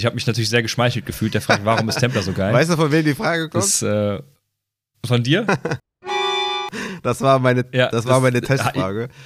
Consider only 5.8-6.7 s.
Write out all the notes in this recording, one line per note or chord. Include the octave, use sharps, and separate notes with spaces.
F#4 G4 G#5 B5 D6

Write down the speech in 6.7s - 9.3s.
das war meine, ja, das, das war meine Testfrage.